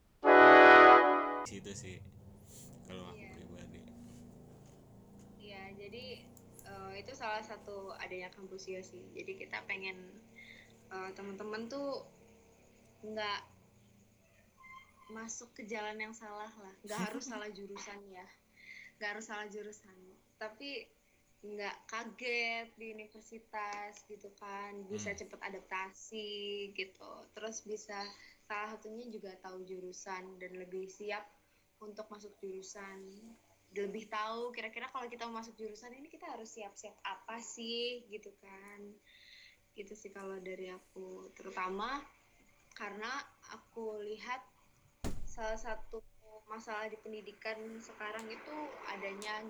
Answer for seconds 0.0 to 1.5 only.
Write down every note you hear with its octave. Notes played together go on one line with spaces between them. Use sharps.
D4 E4 F#4 G#4 B4 D#5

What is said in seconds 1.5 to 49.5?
situ sih kalau aku Iya. pribadi Iya, jadi eh, itu salah satu adanya kampus ya sih. Jadi kita pengen eh, teman-teman tuh nggak masuk ke jalan yang salah lah. Nggak harus salah jurusan ya. Nggak harus salah jurusan. Tapi nggak kaget di universitas gitu kan bisa Hmm. cepet adaptasi gitu. Terus bisa salah satunya juga tahu jurusan dan lebih siap untuk masuk jurusan. Lebih tahu kira-kira kalau kita mau masuk jurusan ini kita harus siap-siap apa sih gitu kan. Gitu sih kalau dari aku. Terutama karena aku lihat salah satu masalah di pendidikan sekarang itu adanya